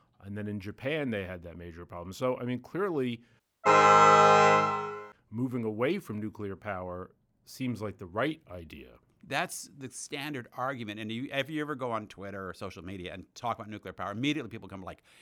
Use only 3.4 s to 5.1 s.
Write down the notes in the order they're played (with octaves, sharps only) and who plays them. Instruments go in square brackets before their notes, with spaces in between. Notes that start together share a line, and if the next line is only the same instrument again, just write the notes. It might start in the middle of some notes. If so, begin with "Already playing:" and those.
[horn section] G#2 D#3 C5 E5